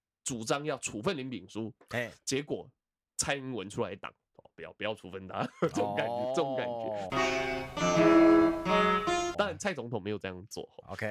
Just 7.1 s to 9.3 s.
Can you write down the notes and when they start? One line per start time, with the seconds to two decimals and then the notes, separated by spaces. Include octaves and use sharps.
7.12 C3 F#4
7.77 F2 D4
7.95 E2 G#2 E3
8.65 F#3 G#3
9.07 F4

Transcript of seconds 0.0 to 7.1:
主张要处分林炳书，结果。蔡英文出来挡，不要不要处分他， 这种感觉，这种感觉。